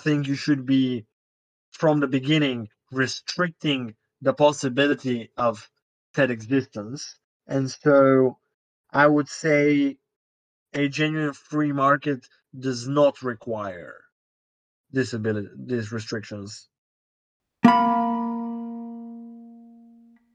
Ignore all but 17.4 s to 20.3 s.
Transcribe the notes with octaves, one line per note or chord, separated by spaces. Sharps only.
A#3 B5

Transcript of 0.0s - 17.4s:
think you should be from the beginning restricting the possibility of that existence. And so I would say a genuine free market does not require this ability, these restrictions.